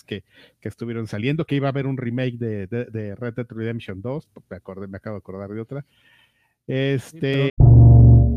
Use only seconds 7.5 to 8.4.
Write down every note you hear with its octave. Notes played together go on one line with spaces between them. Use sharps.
C#2 A#2 C#3